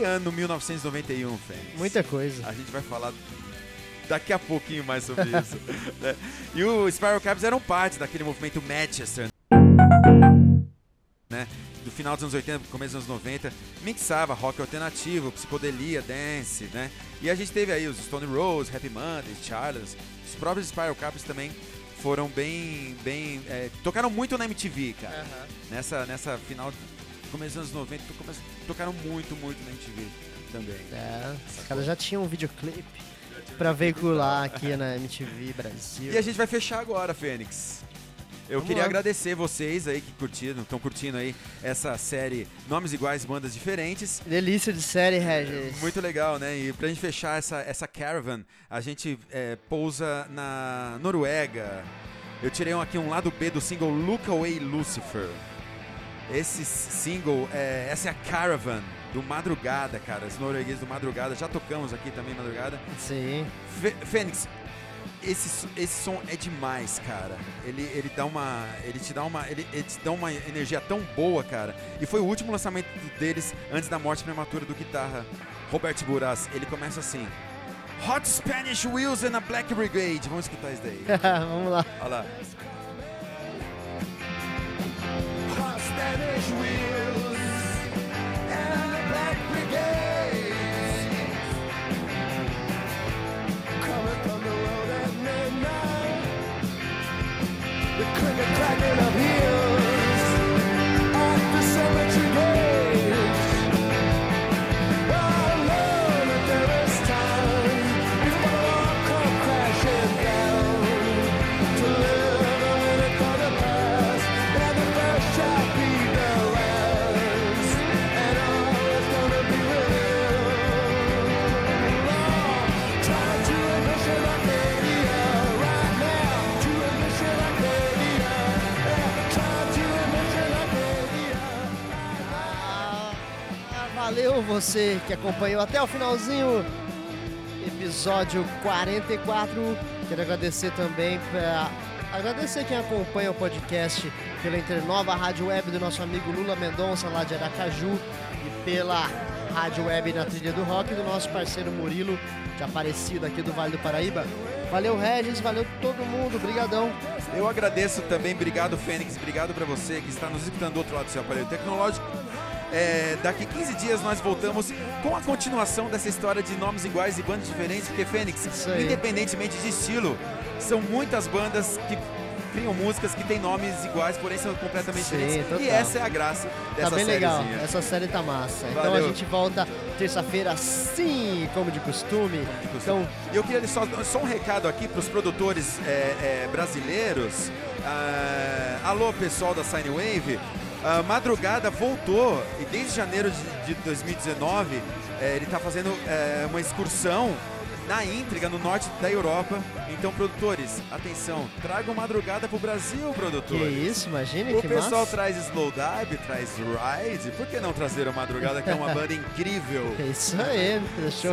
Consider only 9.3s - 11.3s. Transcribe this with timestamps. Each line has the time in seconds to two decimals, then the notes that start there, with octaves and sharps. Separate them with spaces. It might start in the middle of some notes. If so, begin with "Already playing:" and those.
9.52 F#2 C#3 F3 A#3 G5
9.79 F#5
9.91 F5
10.04 F#2 C#3 F3 A#3 F#5
10.22 G5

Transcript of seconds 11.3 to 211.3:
né? Do final dos anos 80, começo dos anos 90, mixava rock alternativo, psicodelia, dance, né? E a gente teve aí os Stone Roses, Happy Mondays, Charles, os próprios Spiral Carpets também foram bem, bem, é, tocaram muito na MTV, cara. Nessa, nessa final, começo dos anos 90, to- come- tocaram muito, muito na MTV também. É, os caras já tinham um videoclipe pra veicular aqui na MTV Brasil. E a gente vai fechar agora, Fênix. Eu Vamos queria lá. agradecer vocês aí que curtiram, estão curtindo aí essa série Nomes Iguais, Bandas Diferentes. Delícia de série, Regis. Muito legal, né? E pra gente fechar essa, essa caravan, a gente é, pousa na Noruega. Eu tirei um- aqui um lado B do single Look Away Lucifer. Esse single, é, essa é a caravan do Madrugada, cara. Os noruegueses do Madrugada. Já tocamos aqui também Madrugada. Sim. Fê- Fênix, esse, esse som é demais, cara. Ele, ele dá uma. Ele te dá uma. Ele, ele te dá uma energia tão boa, cara. E foi o último lançamento deles antes da morte prematura do guitarra Robert Buras. Ele começa assim. Hot Spanish Wheels and a Black Brigade. Vamos escutar isso daí. Vamos lá. Olha lá. Hot Spanish wheels click and Valeu você que acompanhou até o finalzinho. Episódio 44. Quero agradecer também pra agradecer quem acompanha o podcast pela Internova Rádio Web do nosso amigo Lula Mendonça lá de Aracaju e pela Rádio Web na Trilha do Rock do nosso parceiro Murilo de Aparecida aqui do Vale do Paraíba. Valeu Regis, valeu todo mundo, brigadão. Eu agradeço também, obrigado Fênix, obrigado pra você que está nos escutando do outro lado do seu aparelho tecnológico. É, daqui 15 dias nós voltamos com a continuação dessa história de nomes iguais e bandas diferentes, porque Fênix, independentemente de estilo, são muitas bandas que criam músicas que têm nomes iguais, porém são completamente Sim, diferentes. total. E essa é a graça dessa Tá bem legal, essa série tá massa. Então a Valeu. gente volta terça-feira, sim, como de costume. Então, E eu queria só, só um recado aqui para os produtores é, é, brasileiros. Ah, alô, pessoal da Sine Wave. A Madrugada voltou e desde janeiro de, de 2019 é, ele está fazendo é, uma excursão na íntriga no norte da Europa. Então, produtores, atenção, tragam Madrugada pro Brasil, que produtores. isso, imagine O que pessoal massa. traz Slow Dive, traz Ride. Por que não trazer a Madrugada, que é uma banda incrível? É isso aí, deixou